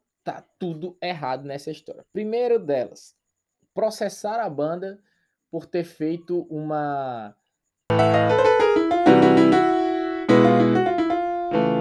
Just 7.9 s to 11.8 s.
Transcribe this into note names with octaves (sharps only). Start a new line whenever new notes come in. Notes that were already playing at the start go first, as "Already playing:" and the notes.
Already playing: A2 E3 A3
E5 F#5
D#5 F5
A4 B4
C5
A4 B4
G#4 A#4
E4
F4
C3 E3 G3 E4 F#4
E4 F#4
E4
E4 F#4
B2 G#3 B3 E4
F4
E4
F#4
F4
E4
F4
C#3 E3 A3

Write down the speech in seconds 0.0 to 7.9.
Tá tudo errado nessa história. Primeiro delas, processar a banda por ter feito uma